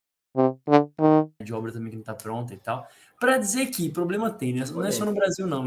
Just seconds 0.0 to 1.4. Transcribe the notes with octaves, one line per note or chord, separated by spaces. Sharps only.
C3
D3
D#3